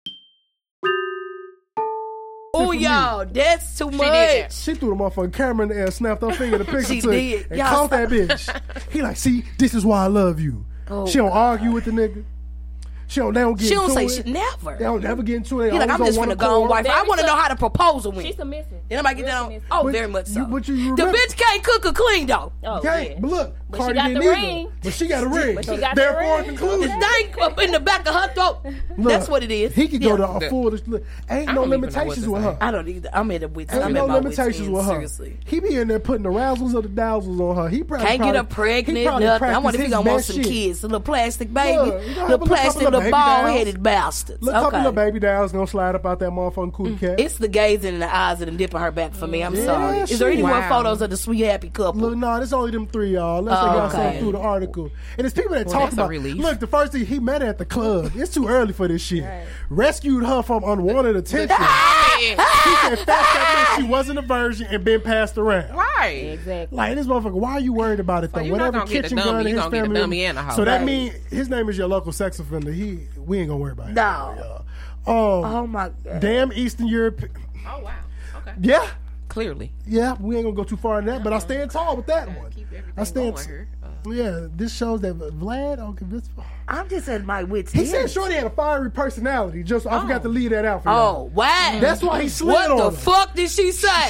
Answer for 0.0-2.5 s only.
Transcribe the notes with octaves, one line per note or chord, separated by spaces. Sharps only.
G7
F#4 G4 D#6 G6 A6 F7
A4 A5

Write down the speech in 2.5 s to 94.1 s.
Oh, y'all, that's too she much. She threw the motherfucking camera in the air, snapped her finger, the picture took, and y'all caught that bitch. He like, see, this is why I love you. Oh, she don't God. argue with the nigga. She don't, they don't get she don't say it. she never. They don't never get into it. They like, I'm just gonna go on wife. I want to know how the proposal went. She's submissive. Then nobody get down. Oh, but very much so. You, but you, you the bitch can't cook or clean though. Oh. Yeah. But look, but Cardi she got the ring. But she got a ring. but she got Therefore, the conclusion. This It's up in the back of her throat. Look, That's what it is. He could go yeah. to a full. Look, ain't no limitations with her. I don't either. I'm in a wit's Ain't no limitations with her. Seriously, he be in there putting the razzles of the dowsels on her. He can't get her pregnant. Nothing. I wonder if he gonna want some kids. A little plastic baby. Little plastic the bald headed bastards. Look okay. couple of baby dolls gonna slide up out that motherfucking cootie mm. cat. It's the gazing in the eyes of them dipping her back for me. I'm yeah, sorry. Is there any more photos of the sweet happy couple? Look, no, it's only them three y'all. Let's oh, y'all through the article. And it's people that well, talk about. Look, the first thing he met at the club. It's too early for this shit. Right. Rescued her from unwanted attention. he said fast that she wasn't a virgin and been passed around. Right. Exactly. Like this motherfucker. Why are you worried about it so though? Whatever kitchen gun in his family. So that means his name is your local sex offender. He we ain't gonna worry about him. No. Um, oh my god. Damn Eastern Europe. Oh wow. Okay. Yeah. Clearly. Yeah, we ain't gonna go too far in that, but I stand tall with that one. I stand. T- yeah, this shows that Vlad on convinced. I'm just at my wits. He end. said Shorty had a fiery personality. Just I forgot to oh. leave that out for you. Oh wow, that's why he slid what on. What the fuck did she say?